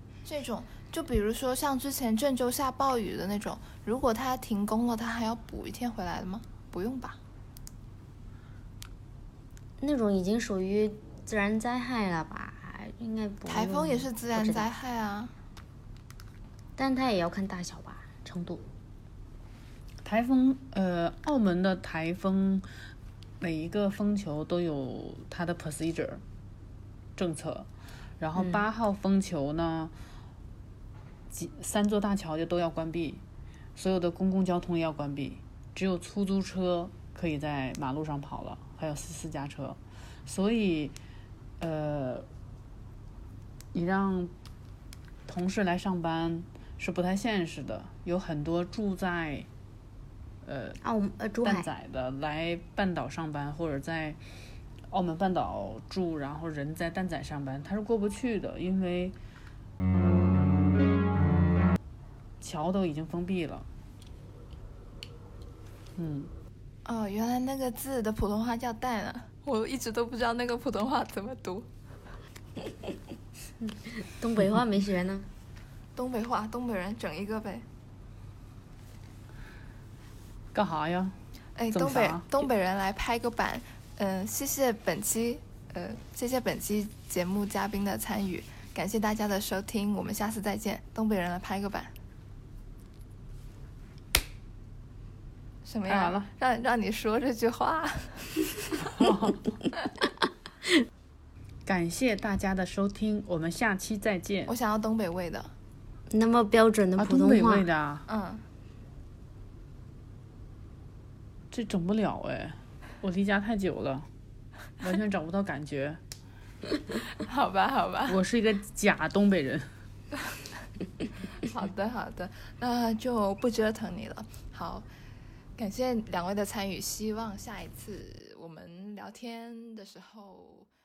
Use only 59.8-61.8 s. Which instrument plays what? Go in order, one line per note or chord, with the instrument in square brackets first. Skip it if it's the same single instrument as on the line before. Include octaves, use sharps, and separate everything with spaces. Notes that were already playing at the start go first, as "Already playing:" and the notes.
Already playing: [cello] F#2
[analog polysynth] F3 A3
D3
G#3 C#4
[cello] F2 [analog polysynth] D3
[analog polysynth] F#3 A3 C#4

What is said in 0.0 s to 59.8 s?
这种就比如说像之前郑州下暴雨的那种，如果它停工了，它还要补一天回来的吗？不用吧？那种已经属于自然灾害了吧？应该不。台风也是自然灾害啊，但它也要看大小吧，程度。台风，呃，澳门的台风，每一个风球都有它的 procedure 政策，然后八号风球呢，几三座大桥就都要关闭，所有的公共交通也要关闭，只有出租车可以在马路上跑了，还有私私家车，所以，呃，你让同事来上班是不太现实的，有很多住在。呃，澳呃，珠海的来半岛上班，或者在澳门半岛住，然后人在蛋仔上班，他是过不去的，因为